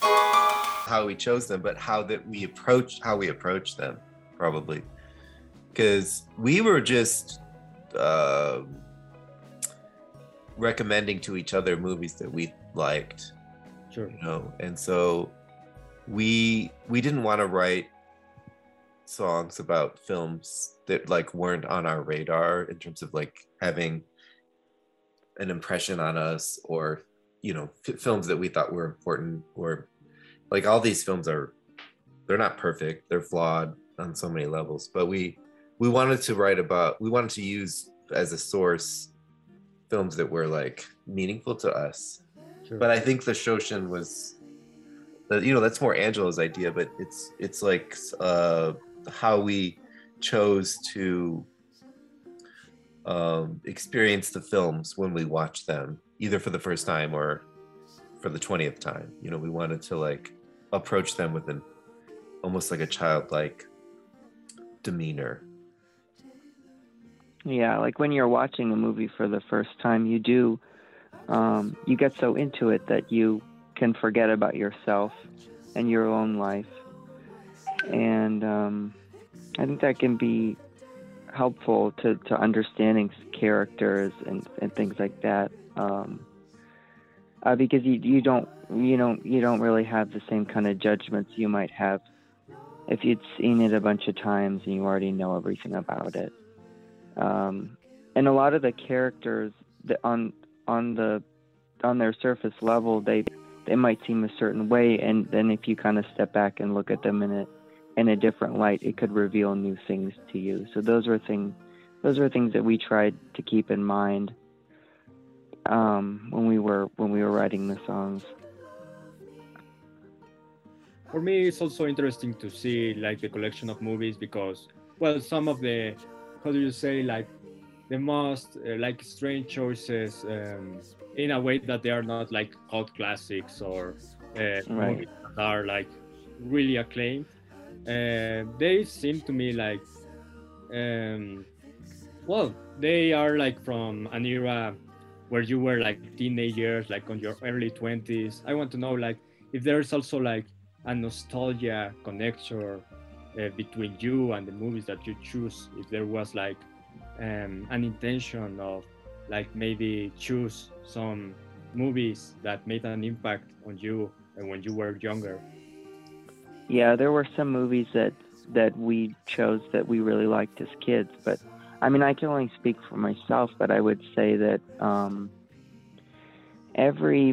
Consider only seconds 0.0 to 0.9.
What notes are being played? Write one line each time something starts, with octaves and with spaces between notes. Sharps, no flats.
G#4 B4 D#5 C#6
D6
D6
D#6
D6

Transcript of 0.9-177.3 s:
how we chose them, but how that we approach how we approach them, probably. Because we were just uh, recommending to each other movies that we liked, sure. you know, and so we we didn't want to write songs about films that like weren't on our radar in terms of like having an impression on us or you know f- films that we thought were important or like all these films are they're not perfect they're flawed on so many levels but we we wanted to write about we wanted to use as a source films that were like meaningful to us Sure. but i think the shoshin was you know that's more Angelo's idea but it's it's like uh how we chose to um experience the films when we watch them either for the first time or for the 20th time. You know we wanted to like approach them with an almost like a childlike demeanor. Yeah, like when you're watching a movie for the first time, you do, um, you get so into it that you can forget about yourself and your own life. And um, I think that can be helpful to, to understanding characters and, and things like that. Um, uh, because you, you don't you don't you don't really have the same kind of judgments you might have if you'd seen it a bunch of times and you already know everything about it um, and a lot of the characters on on the on their surface level they they might seem a certain way and then if you kind of step back and look at them in a in a different light it could reveal new things to you. So those are things those are things that we tried to keep in mind um, when we were when we were writing the songs. For me it's also interesting to see like the collection of movies because well some of the how do you say like the most uh, like strange choices um, in a way that they are not like cult classics or uh, Right. are like really acclaimed uh, they seem to me like um, well they are like from an era where you were like teenagers like on your early 20s i want to know like if there's also like a nostalgia connection uh, between you and the movies that you choose if there was like um, an intention of like maybe choose some movies that made an impact on you when you were younger Yeah, there were some movies that that we chose that we really liked as kids, but I mean, I can only speak for myself, but I would say that um, every